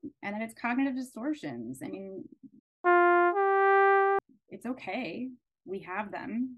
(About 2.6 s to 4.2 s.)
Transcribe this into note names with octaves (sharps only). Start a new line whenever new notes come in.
F4
G4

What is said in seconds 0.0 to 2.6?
And then it's cognitive distortions. I mean,